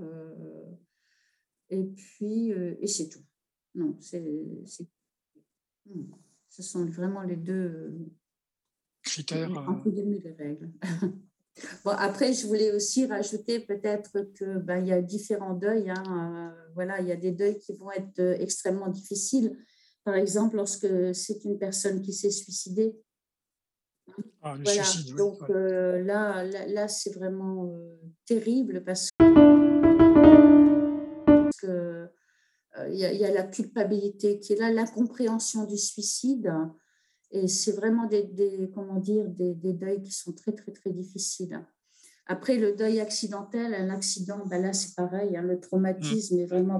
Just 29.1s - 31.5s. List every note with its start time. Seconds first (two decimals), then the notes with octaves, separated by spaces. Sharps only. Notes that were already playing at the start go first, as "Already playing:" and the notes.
29.20 E4
29.36 D4
29.83 E4
29.99 E4
30.15 D4
30.24 D#4
30.32 D4
31.27 D4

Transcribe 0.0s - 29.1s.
euh, et puis, euh, et c'est tout. Non, c'est. c'est- hmm, Ce sont vraiment les deux, Critères. euh, entre guillemets, les règles. Bon, après, je voulais aussi rajouter peut-être que ben, il y a différents deuils. hein, euh, voilà, il y a des deuils qui vont être euh, extrêmement difficiles. Par exemple, lorsque c'est une personne qui s'est suicidée, ah, le voilà, suicide, oui, donc euh, là, là, là, c'est vraiment euh, terrible parce